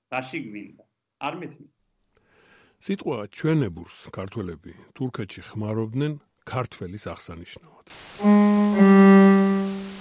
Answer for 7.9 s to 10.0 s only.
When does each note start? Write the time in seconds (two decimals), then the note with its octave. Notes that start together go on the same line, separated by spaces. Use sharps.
8.21 G#3
8.75 G3